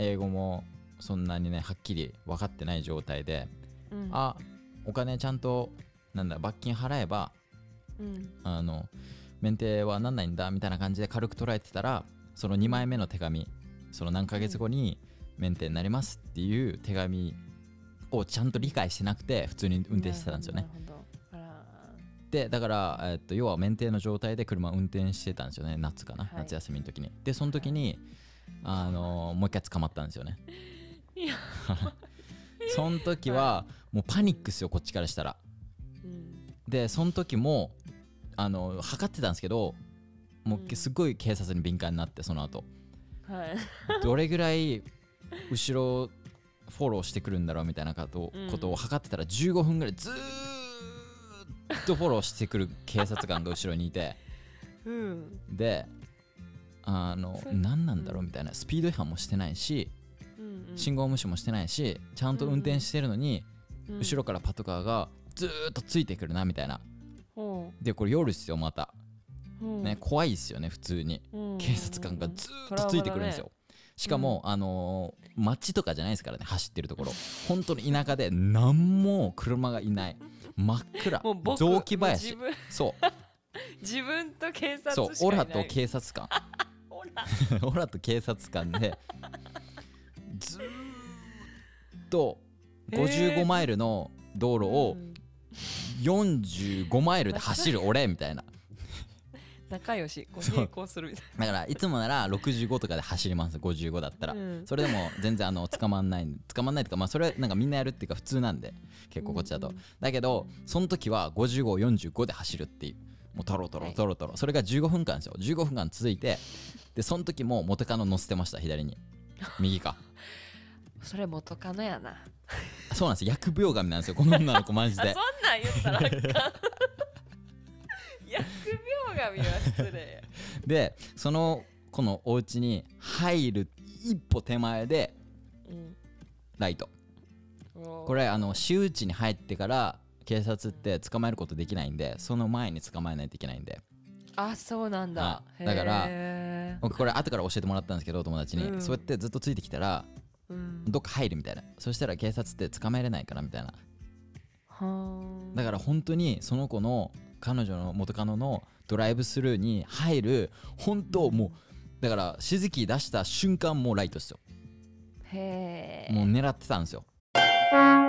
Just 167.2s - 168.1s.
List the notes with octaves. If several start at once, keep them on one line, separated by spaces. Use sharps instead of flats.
F5 G5
C#4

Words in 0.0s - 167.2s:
英語もそんなにねはっきり分かってない状態でうん。あお金ちゃんとなんだ罰金払えばうん。あの免停はなんないんだみたいな感じで軽く捉えてたら その2枚目の手紙 その何ヶ月後に免停になりますっていう手紙をちゃんと理解してなくて普通に運転してたんですよね。でだから、えっと、要は免停の状態で車を運転してたんですよね。夏かな、はい。夏休みの時に。でその時に、あのもう一回捕まったんですよね。いや。その時はもうパニックっすよこっちからしたら。うん。でその時もあの測ってたんですけどもうすごい警察に敏感になってその後。はい。どれぐらい後ろ フォローしてくるんだろうみたいなことを測ってたら15分ぐらいずーっとフォローしてくる警察官が後ろにいて。うん。であの何なんだろうみたいな。スピード違反もしてないしうんうん。信号無視もしてないしちゃんと運転してるのにうん後ろからパトカーがずーっとついてくるなみたいな。ほでこれ夜っすよまた。ね怖いっすよね普通に。うん。警察官がずーっとついてくるんですよ。しかも、あのー街とかじゃないですからね走ってるところ。本当に田舎で何も車がいない。真っ暗。雑木林。そう。自分と警察そう。オラと警察官。オラ。オラと警察官でずーっと 55マイルの道路をうん。45マイルで走る俺みたいな 仲良しこう並行するみたいだからいつもなら65とかで走ります。55だったら、うん。それでも全然あの捕まんない捕まんないっていうかまあそれなんかみんなやるっていうか普通なんで 結構こっちだと、だけどその時は5545で走るっていう。もうトロトロトロトロ、それが15分間ですよ。15分間続いて でその時も元カノ乗せてました左に。右か。な それ元カノやな。そうなんですよ。疫病神なんですよこの女の子マジで。そんなん言ったらあかん。疫病神は失礼。でその子のお家に入る一歩手前でうん。ライト。ここれあの私有地に入ってから警察って捕まえることできないんでその前に捕まえないといけないんで。あそうなんだ。はい。だから僕これ後から教えてもらったんですけど友達に、うん。そうやってずっとついてきたらうん。どっか入るみたいな。そしたら警察って捕まえれないからみたいな。だから本当にその子の彼女の元カノのドライブスルーに入る本当もうだから静木出した瞬間もうライトですよ。へえもう狙ってたんですよ